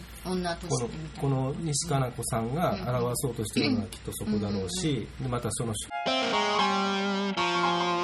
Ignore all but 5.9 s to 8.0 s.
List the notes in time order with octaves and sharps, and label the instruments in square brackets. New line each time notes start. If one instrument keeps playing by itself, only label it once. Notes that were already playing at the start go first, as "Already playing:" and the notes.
Already playing: [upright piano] F5 G#5
[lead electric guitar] C4 [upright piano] E5 G5
[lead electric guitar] A#3
[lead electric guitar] G#3 [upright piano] A#5 C#6
[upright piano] C#6
[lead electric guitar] G3 [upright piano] G#5 C6
[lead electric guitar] F3 [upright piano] A#5 C#6
[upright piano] C#6
G#5 C6
C6